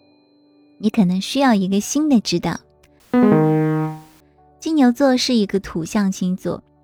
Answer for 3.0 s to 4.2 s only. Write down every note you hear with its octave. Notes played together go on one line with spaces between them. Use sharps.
B3
G#3
D#3